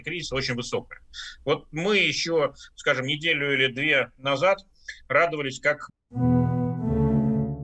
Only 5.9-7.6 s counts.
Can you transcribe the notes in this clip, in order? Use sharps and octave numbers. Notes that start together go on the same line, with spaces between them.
E2 B2 B3
D2 C#3 A3